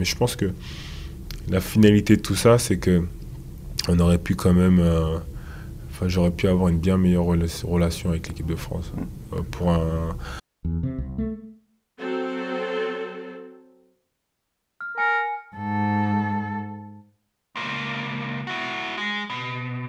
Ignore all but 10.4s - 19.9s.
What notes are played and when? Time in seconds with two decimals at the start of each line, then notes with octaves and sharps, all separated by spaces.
10.65 E2
10.83 C3
10.98 C2
11.18 A3
11.97 F#3 C4 A4
14.81 F6
14.98 A#4 G#5 F6 C#7
15.56 G#2 A4
17.56 C#2 A#3
18.47 E4 F#4
18.98 G#3
19.30 B2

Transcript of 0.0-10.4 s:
Mais je pense que la finalité de tout ça, c'est que on aurait pu quand même, euh, enfin j'aurais pu avoir une bien meilleure rela- relation avec l'équipe de France. Euh, pour un